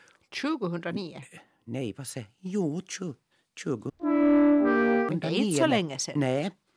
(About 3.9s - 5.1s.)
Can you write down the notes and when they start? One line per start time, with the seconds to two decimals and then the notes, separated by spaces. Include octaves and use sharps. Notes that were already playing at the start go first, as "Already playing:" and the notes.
4.03 D4 E4
4.61 A#3 G4